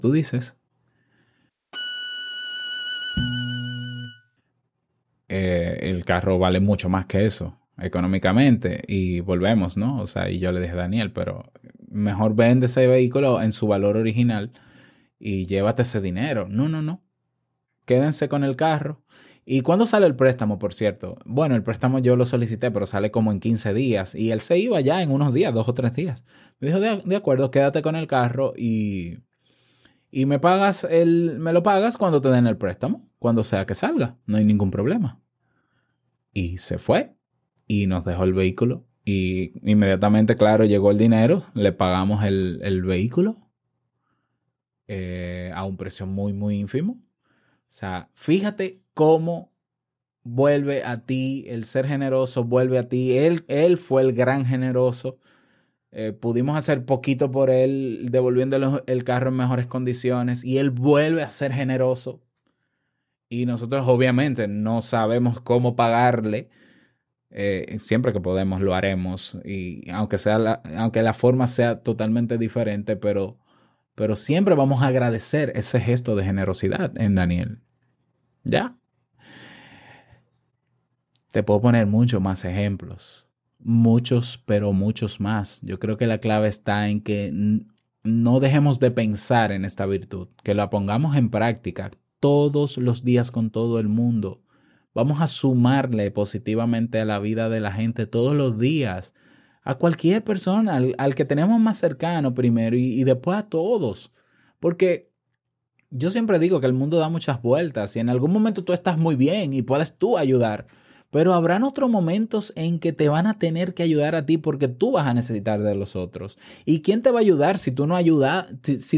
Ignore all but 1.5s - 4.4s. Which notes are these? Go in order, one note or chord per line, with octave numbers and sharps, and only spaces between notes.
F#6
B2